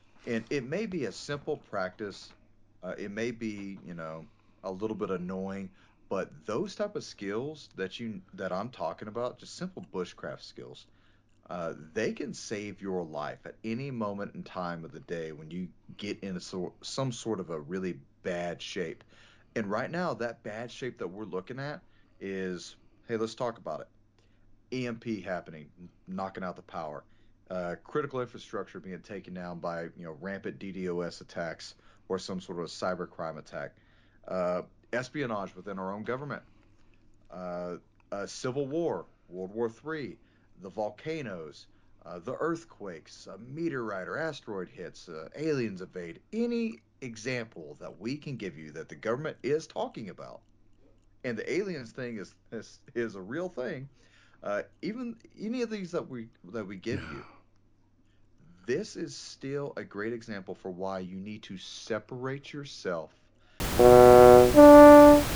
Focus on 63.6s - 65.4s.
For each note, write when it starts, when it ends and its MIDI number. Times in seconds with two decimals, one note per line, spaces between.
63.79 64.46 47
64.56 65.17 62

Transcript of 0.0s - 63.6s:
And it may be a simple practice. Uh, it may be, you know, a little bit annoying, but those type of skills that you that I'm talking about, just simple bushcraft skills, uh, they can save your life at any moment in time of the day when you get so, some sort of a really bad shape. And right now, that bad shape that we're looking at is hey, let's talk about it. EMP happening, knocking out the power, uh, critical infrastructure being taken down by you know rampant DDoS attacks or some sort of cybercrime attack, uh, espionage within our own government, uh, civil war, World War III, the volcanoes, uh, the earthquakes, meteorite or asteroid hits, uh, aliens invade, any example that we can give you that the government is talking about, and the aliens thing is is, is a real thing. Uh, even any of these that we that we give you, this is still a great example for why you need to separate yourself